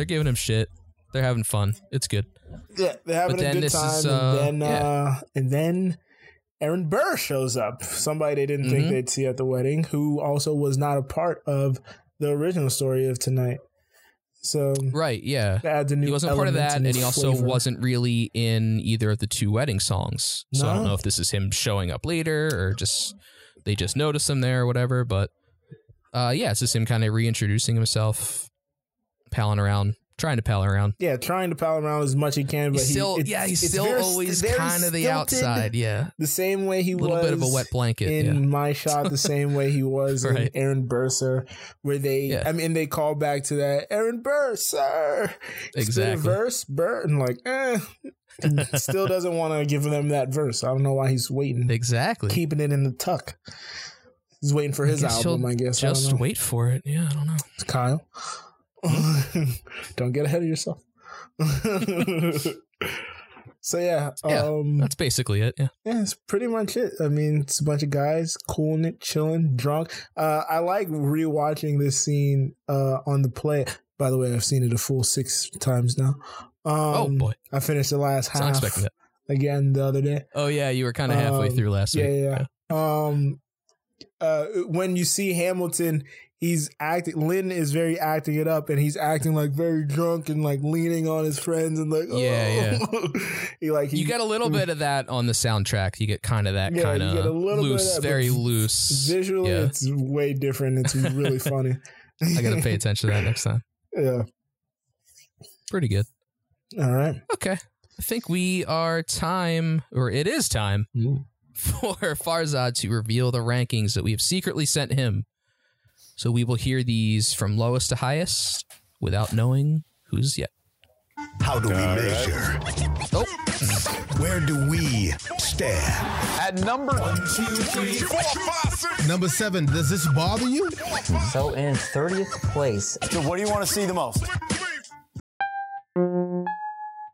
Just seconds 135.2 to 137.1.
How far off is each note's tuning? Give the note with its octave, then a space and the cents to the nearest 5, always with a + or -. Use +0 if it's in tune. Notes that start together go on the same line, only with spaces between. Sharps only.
G5 +20
F3 +35
G#5 +35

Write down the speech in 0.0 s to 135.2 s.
They're giving him shit. They're having fun. It's good. Yeah, they're having But a then good this time, is, uh, and then yeah. uh, and then Aaron Burr shows up. Somebody they didn't Mhm. think they'd see at the wedding, who also was not a part of the original story of tonight. So Right. Yeah. adds a new. He wasn't part of that, and he also flavor. wasn't really in either of the two wedding songs. So I don't know if this is him showing up later or just they just noticed him there or whatever. But uh, yeah, it's just him kind of reintroducing himself, palling around, trying to pal around. Yeah, trying to pal around as much as he can, but He's he- still, it's- yeah, he's still very- always kind of the outside. Yeah, the same way he was a little was bit of a wet blanket. in yeah. my shot, the same way he was Right. in Aaron Burr, sir, where they, Yeah. I mean, they call back to that Aaron Burr, sir, Spit a Exactly. verse, Burr, and like, eh, still doesn't want to give them that verse. I don't know why he's waiting, Exactly. keeping it in the tuck. He's waiting for his I album, I guess. I Just know. wait for it. Yeah, I don't know. Kyle. don't get ahead of yourself. so yeah, Yeah. um, That's basically it. Yeah. yeah, it's pretty much it. I mean, it's a bunch of guys cooling it, chilling, drunk. Uh, I like rewatching this scene uh, on the play. By the way, I've seen it a full six times now. Um, oh boy, I finished the last half expecting that. again the other day. Oh yeah, you were kind of halfway Um, through last Yeah, week. yeah. yeah. Um, uh, when you see Hamilton, he's acting. Lin is very acting it up, and he's acting like very drunk and like leaning on his friends and like, Yeah, oh. he like he, you get a little bit of that on the soundtrack. You get kind of that Yeah, kind you get a of little bit of loose, that, very loose. visually, Yeah. it's way different. It's really funny. I got to pay attention to that next time. Yeah. Pretty good. All right. Okay. I think we are time, or it is time, for Farzad to reveal the rankings that we have secretly sent him. So we will hear these from lowest to highest without knowing who's yet. How do we All right. measure? Oh, Where do we stand? At number One, two, three, four, five, six. Number seven, does this bother you? So in 30th place, So what do you want to see the most?